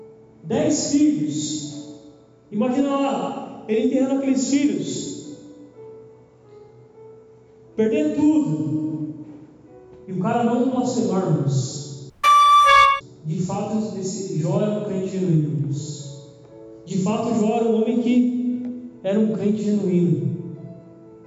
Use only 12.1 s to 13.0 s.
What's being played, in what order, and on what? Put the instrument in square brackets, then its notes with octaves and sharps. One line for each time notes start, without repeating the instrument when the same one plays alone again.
[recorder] D6
[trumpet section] C#5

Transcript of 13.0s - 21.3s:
De fato, esse Jó era um crente genuíno, irmãos. De fato, Jó era um homem que era um crente genuíno.